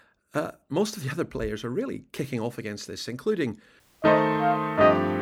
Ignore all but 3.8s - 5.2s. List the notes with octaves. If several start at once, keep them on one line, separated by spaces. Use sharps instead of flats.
D#3 A3 D#4 A4 C5 D#5
F5
G2 F3 A3 C4 G4 D#5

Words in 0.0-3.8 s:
uh, most of the other players are really kicking off against this, including